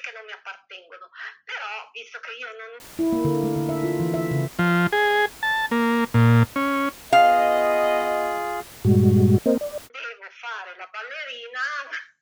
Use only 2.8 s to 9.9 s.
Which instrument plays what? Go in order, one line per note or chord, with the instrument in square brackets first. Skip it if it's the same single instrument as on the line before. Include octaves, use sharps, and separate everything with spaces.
[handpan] E4
A#3
D3
A3
D3
E5
F4
E3
E5
C#3
[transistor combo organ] F3
G#4
A5
A#3
A#2
C#4
[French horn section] B3 D#5 [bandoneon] F4 G#4 [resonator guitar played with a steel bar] F5
[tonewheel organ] G2 A#2 G3 G#3 F#4
A#3 C4 A#4 C5 D#5
D5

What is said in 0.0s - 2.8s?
che non mi appartengono. Però, visto che io non